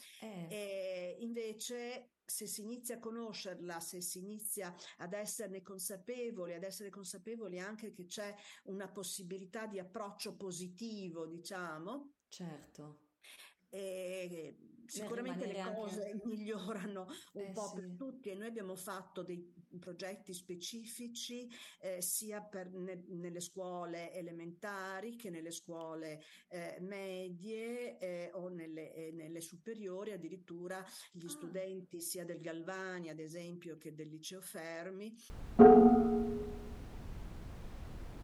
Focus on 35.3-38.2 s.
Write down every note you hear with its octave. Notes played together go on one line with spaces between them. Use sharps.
A#3 B3 G#4 A4 F#5